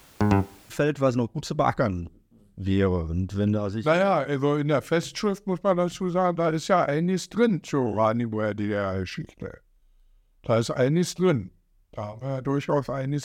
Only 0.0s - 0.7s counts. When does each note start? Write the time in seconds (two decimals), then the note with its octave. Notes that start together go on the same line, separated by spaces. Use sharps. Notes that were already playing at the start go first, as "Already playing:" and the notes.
0.21 G#2
0.31 G2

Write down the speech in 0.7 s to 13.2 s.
Feld, was noch gut zu beackern wäre. Und wenn da sich... Naja, also in der Festschrift muss man dazu sagen, da ist ja einiges drin zur Oranienburger DDR-Geschichte. Da ist einiges drin. Da haben wir ja durchaus einiges